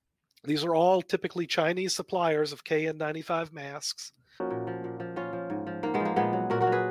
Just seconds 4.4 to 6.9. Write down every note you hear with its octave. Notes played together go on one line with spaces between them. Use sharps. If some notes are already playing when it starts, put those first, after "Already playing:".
Already playing: F3 A#3 C#4 D#4 F#4
A#2
F3
A#2
F3
A#2 C#4 F4
F3
G#2
F3
G#2 A#3
G#3 B3
F3
A#3
A#2 G#3 B3
F#3
A#2 F#4 A#4
F#4 A#4
F#3
G#4 B4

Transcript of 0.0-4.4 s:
These are all typically Chinese suppliers of KN95 masks